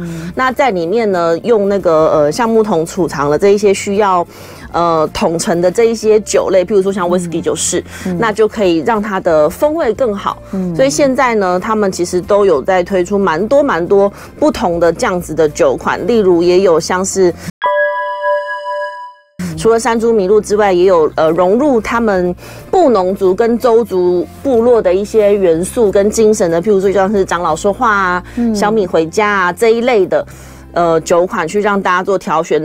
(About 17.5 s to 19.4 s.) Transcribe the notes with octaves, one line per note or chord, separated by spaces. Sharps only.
D5 B5 G#6